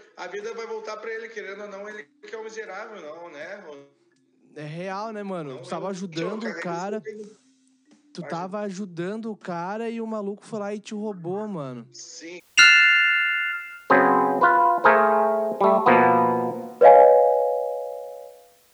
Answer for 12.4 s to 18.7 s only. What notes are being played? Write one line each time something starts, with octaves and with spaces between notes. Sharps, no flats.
F6 F#6 A6 C7 E7 F7
C#3 F#3 B3 C4 G#4 C5
F4 B4
A3 G#4 A#4 C5
G3 A3
B2 F3 A#3 B3
B4 C#5 D#5 F5 G#5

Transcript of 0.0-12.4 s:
a vida vai voltar pra ele, querendo ou não, ele que é um miserável, não, né? É real, né, mano? Não, Tu tava ajudando eu o cara, tu tava ajudando o cara e o maluco foi lá e te roubou, mano. Sim.